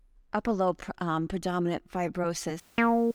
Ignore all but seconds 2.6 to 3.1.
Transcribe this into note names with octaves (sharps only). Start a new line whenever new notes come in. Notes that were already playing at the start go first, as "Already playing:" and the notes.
A#3